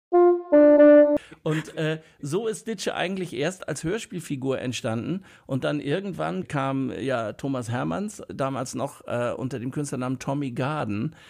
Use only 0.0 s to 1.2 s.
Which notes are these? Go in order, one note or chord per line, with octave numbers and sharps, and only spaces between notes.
F4
D4
D4